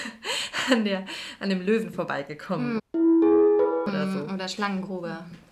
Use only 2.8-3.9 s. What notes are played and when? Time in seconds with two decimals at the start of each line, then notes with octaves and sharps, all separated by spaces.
2.94 E4
3.22 G#4
3.59 B4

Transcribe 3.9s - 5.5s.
oder so. Oder Schlangengrube.